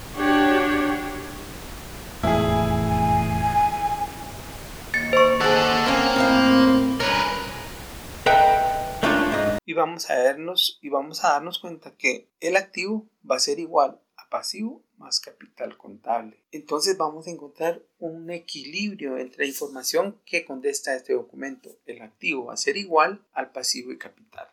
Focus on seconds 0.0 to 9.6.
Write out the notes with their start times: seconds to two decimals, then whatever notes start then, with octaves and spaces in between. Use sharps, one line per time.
0.15 D4 F#4 G4 C#5
2.23 F1 E2 A2 E4 G#4 G#5
2.87 G#5
4.94 D#2 A6 C#7
5.13 C5 C#6
5.41 D#2 G#4 A4 F#5
5.86 A#3 C4 C#4
6.16 A2 C4 F5
7.00 G2 C#4 A#4 B4
8.26 A4 B4 D#5 E5 G5 A#5
9.03 A3 A#3 C#4 D4 F4 A4
9.32 G#2 D#5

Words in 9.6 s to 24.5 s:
Y vamos a vernos y vamos a darnos cuenta que el activo va a ser igual pasivo más capital contable. Entonces vamos a encontrar un equilibrio entre la información que contesta este documento. El activo va a ser igual al pasivo y capital.